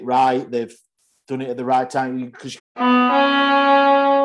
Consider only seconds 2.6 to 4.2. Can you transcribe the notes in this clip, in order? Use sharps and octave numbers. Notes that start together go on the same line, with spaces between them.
B3
C#4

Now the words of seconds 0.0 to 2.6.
right. They've done it at the right time because you